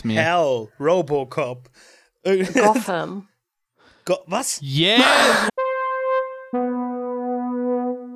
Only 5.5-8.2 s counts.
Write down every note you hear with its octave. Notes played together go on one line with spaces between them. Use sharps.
C5
B3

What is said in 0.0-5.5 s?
mir. Hell, Robocop. Äh, Gotham. Go was? Yes!